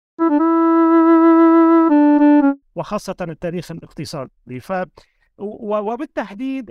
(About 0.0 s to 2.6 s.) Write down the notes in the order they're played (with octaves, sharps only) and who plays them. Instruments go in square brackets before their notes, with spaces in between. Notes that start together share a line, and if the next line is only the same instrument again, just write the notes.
[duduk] E4
D4
E4
D4
D4
C#4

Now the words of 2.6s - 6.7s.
وخاصة التاريخ الاقتصادي. ف وبالتحديد